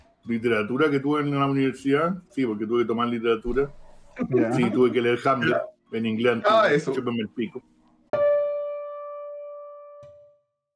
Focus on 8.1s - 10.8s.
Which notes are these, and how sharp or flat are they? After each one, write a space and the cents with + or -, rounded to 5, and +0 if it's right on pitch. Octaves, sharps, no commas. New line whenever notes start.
D5 -15